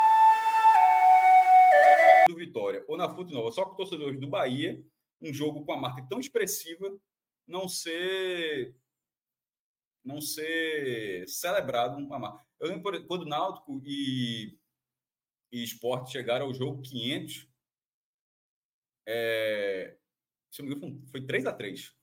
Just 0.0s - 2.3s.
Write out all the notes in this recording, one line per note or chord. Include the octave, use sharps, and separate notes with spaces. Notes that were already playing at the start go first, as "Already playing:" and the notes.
Already playing: A5
F#5
D5
F#5
E5
F#5